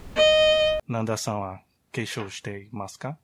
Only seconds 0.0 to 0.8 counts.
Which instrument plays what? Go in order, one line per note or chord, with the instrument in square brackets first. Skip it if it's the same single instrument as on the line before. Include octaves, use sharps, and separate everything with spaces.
[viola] D#5